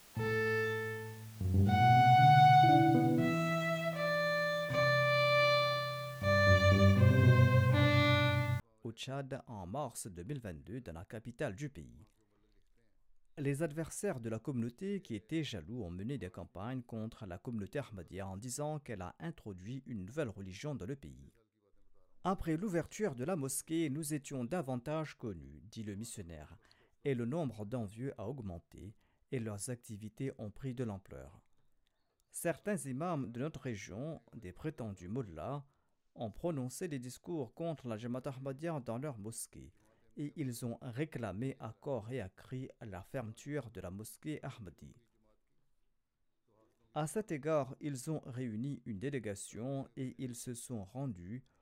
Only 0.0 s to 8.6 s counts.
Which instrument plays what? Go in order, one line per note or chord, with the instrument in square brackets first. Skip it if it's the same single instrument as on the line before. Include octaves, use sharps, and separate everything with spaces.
[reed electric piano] A2 [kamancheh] A4
[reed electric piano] F#2
G2
[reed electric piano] A2 [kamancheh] F#5
[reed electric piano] B2
C3
D3
E4
D4
B3
[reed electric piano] E3 [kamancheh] E5
[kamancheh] D5
[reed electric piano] C3 [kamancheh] D5
[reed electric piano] G2 [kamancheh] D5
[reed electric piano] F#2
G2
[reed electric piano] B2 [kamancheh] C5
[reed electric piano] C3
B2
[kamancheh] D4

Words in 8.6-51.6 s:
au Tchad en mars 2022 dans la capitale du pays. Les adversaires de la communauté qui étaient jaloux ont mené des campagnes contre la communauté Ahmadiyya en disant qu'elle a introduit une nouvelle religion dans le pays. Après l'ouverture de la mosquée, nous étions davantage connus, dit le missionnaire, et le nombre d'envieux a augmenté et leurs activités ont pris de l'ampleur. Certains imams de notre région, des prétendus mullahs, ont prononcé des discours contre la Jamaat Ahmadiyya dans leur mosquée et ils ont réclamé à corps et à cri la fermeture de la mosquée Ahmadi. À cet égard, ils ont réuni une délégation et ils se sont rendus